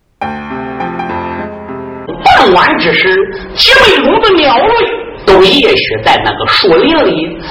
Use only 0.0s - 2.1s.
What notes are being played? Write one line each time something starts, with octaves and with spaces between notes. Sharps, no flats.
D2 G5
C3
F3 G5
G5
F2
G#3
C3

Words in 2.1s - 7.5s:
傍晚之时，几百种的鸟类都夜许在那个树林里。